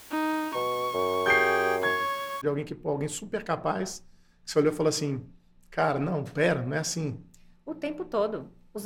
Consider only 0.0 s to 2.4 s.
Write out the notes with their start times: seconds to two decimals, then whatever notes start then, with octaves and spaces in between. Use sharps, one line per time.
0.11 D#4
0.54 B2 C#6
0.94 F#2
1.26 G4 G#4 G5 G6 C7
1.83 C#5 C#6 G#6